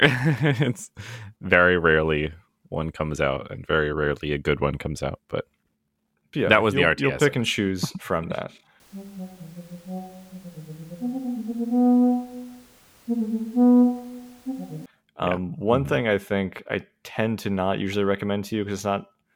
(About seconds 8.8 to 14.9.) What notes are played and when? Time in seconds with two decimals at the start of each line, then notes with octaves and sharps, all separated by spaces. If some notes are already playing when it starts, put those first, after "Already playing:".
8.92 G3
9.15 F#3
9.38 E3
9.54 F3
9.69 F3
9.84 F#3
10.30 F#3
10.42 F3
10.53 D#3
10.65 D#3
10.77 E3
10.88 F3
11.00 B3
11.11 C4
11.22 B3
11.34 A3
11.45 A#3
11.57 A#3
11.68 B3
13.07 A#3
13.18 A3
13.30 A3
13.53 B3
14.45 C4
14.57 F#3
14.68 D#3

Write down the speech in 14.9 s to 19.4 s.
Um, One Mhm. thing I think I tend to not usually recommend to you because it's not